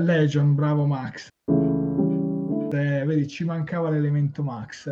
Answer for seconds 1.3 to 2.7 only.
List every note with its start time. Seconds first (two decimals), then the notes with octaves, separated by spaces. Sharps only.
1.48 C#2 C#3 E3 A3 E4
1.97 C#3 E3 G3 C#4
2.47 D3 A3 E4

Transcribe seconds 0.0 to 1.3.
Legion, bravo Max.